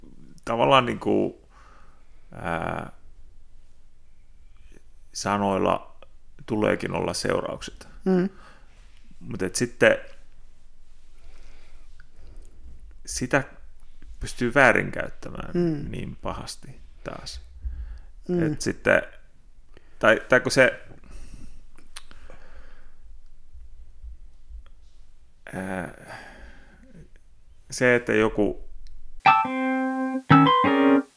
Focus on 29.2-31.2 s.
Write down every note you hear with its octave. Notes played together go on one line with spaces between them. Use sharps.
G5 A5 D6 E6
C4
D#3 C#4 E6
B4 C6
C4 C#4 G#4 A#4 D5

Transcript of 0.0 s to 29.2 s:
tavallaan niinku, ää, sanoilla tuleekin olla seuraukset. Mm. Mutta sitten sitä pystyy väärinkäyttämään Mm. niin pahasti taas. Mm. Et sitten, tai, tai kun se, se, että joku